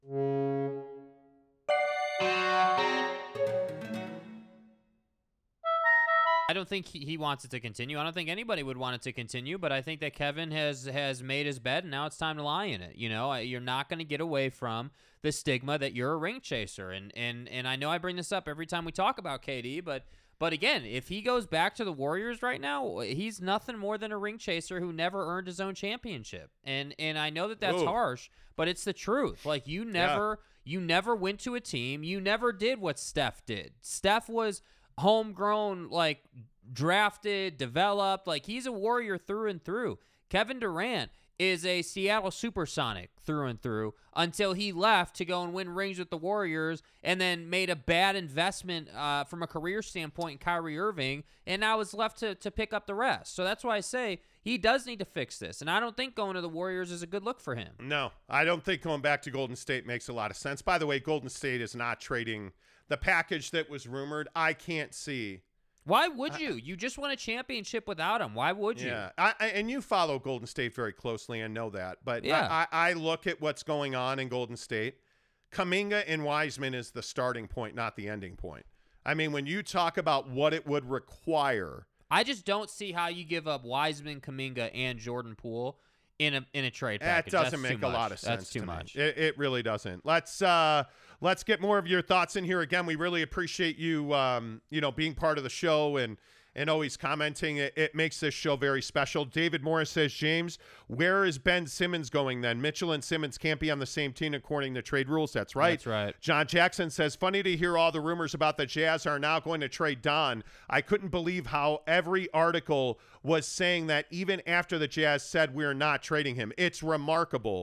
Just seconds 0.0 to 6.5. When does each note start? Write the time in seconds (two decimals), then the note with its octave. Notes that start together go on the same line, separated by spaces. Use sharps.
0.05 C#3
1.69 D5 F#5 C7
2.21 F#3 F#4 C6 G6
2.78 C4 G#4 C#5 A#5 A#6
3.35 G#4 A4 C#5
3.47 F#3 G3
3.68 D#3
3.81 A3 E5
3.94 F#3 F#4
4.07 E3
5.65 E5
5.85 A#5
6.07 E5
6.26 B5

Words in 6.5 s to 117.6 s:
I don't think he, he wants it to continue. I don't think anybody would want it to continue. But I think that Kevin has has made his bed, and now it's time to lie in it. You know, you're not going to get away from the stigma that you're a ring chaser, and and and I know I bring this up every time we talk about KD, but. But again, if he goes back to the Warriors right now, he's nothing more than a ring chaser who never earned his own championship. And and I know that that's Ooh. harsh, but it's the truth. Like you never you never went to a team, you never did what Steph did. Steph was homegrown, like drafted, developed. Like he's a warrior through and through. Kevin Durant is a Seattle Supersonic through and through until he left to go and win rings with the Warriors and then made a bad investment uh, from a career standpoint in Kyrie Irving and now is left to, to pick up the rest. So that's why I say he does need to fix this. And I don't think going to the Warriors is a good look for him. No, I don't think going back to Golden State makes a lot of sense. By the way, Golden State is not trading the package that was rumored. I can't see. Why would you? You just won a championship without him. Why would you? Yeah, I, I, and you follow Golden State very closely and know that. But Yeah. I, I, I look at what's going on in Golden State. Kuminga and Wiseman is the starting point, not the ending point. I mean, when you talk about what it would require, I just don't see how you give up Wiseman, Kuminga, and Jordan Poole in a in a trade that doesn't That's make a lot of sense. That's too to me. much. It, it really doesn't. Let's uh, let's get more of your thoughts in here. Again, we really appreciate you, um, you know, being part of the show and and always commenting. It, it makes this show very special. David Morris says, James, where is Ben Simmons going then? Mitchell and Simmons can't be on the same team according to trade rules. That's right. That's right. John Jackson says, funny to hear all the rumors about the Jazz are now going to trade Don. I couldn't believe how every article was saying that even after the Jazz said we're not trading him. It's remarkable.